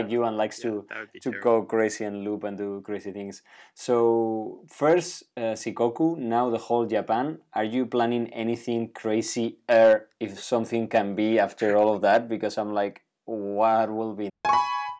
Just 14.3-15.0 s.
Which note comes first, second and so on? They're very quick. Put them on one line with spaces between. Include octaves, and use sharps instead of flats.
G#5 C#6 B5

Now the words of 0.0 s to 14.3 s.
like you and likes Yeah, to that would be to terrible. go crazy and loop and do crazy things. So first, uh, Shikoku, now the whole Japan. Are you planning anything crazy? Er, if something can be after all of that, because I'm like, what will be